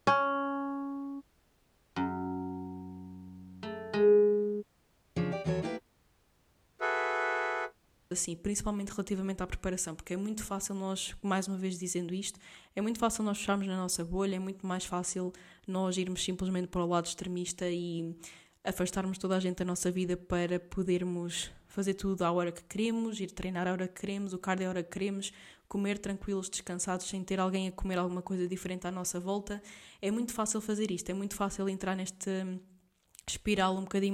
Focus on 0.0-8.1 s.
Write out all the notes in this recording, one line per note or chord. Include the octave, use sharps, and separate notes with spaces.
C#4
F#2
A3
G#3
C#3 F3 C#4 D4
G4 D5
D#2 E3 F#3 F4 A4 C#5
A3 A#3 E4 G4 G#4 B4
F#4 G#4 A4 B4 E5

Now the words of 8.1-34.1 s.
assim, principalmente relativamente à preparação, porque é muito fácil nós, mais uma vez dizendo isto, é muito fácil nós fecharmos na nossa bolha, é muito mais fácil nós irmos simplesmente para o lado extremista e afastarmos toda a gente da nossa vida para podermos fazer tudo à hora que queremos, ir treinar à hora que queremos, o cardio à hora que queremos, comer tranquilos, descansados, sem ter alguém a comer alguma coisa diferente à nossa volta. É muito fácil fazer isto, é muito fácil entrar neste espiral um bocadinho